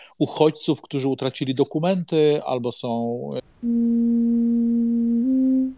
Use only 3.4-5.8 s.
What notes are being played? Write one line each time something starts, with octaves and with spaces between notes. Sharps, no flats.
A#3
C4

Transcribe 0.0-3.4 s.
uchodźców, którzy utracili dokumenty albo są